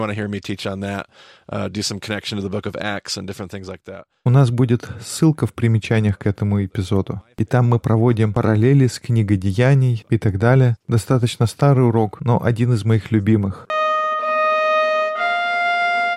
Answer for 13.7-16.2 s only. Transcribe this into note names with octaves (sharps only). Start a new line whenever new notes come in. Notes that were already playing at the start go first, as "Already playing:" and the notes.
Already playing: D#5
D#5
F5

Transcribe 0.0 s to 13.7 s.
want to hear me teach on that. Uh, do some connection to the book of Acts and different things like that. У нас будет ссылка в примечаниях к этому эпизоду. И там мы проводим параллели с книгой Деяний и так далее. Достаточно старый урок, но один из моих любимых.